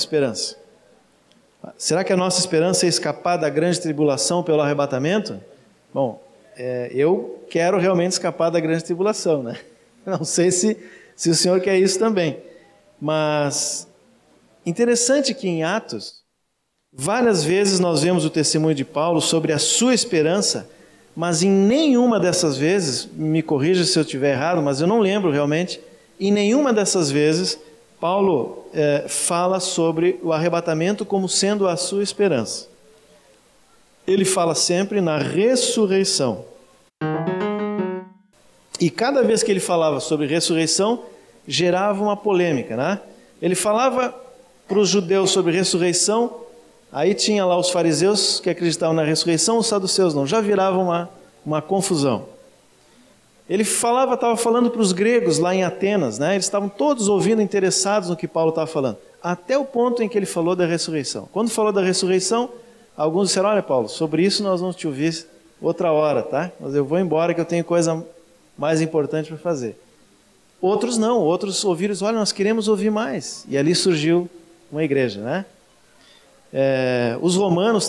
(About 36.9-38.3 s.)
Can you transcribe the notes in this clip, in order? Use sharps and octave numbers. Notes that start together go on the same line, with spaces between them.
D#3
E3
F#3
G#3
G#3
F#3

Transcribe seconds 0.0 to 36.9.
esperança? Será que a nossa esperança é escapar da grande tribulação pelo arrebatamento? Bom, é, eu quero realmente escapar da grande tribulação, né? Não sei se, se o senhor quer isso também. Mas interessante que em Atos, várias vezes nós vemos o testemunho de Paulo sobre a sua esperança, mas em nenhuma dessas vezes, me corrija se eu estiver errado, mas eu não lembro realmente, em nenhuma dessas vezes Paulo é, fala sobre o arrebatamento como sendo a sua esperança ele fala sempre na ressurreição.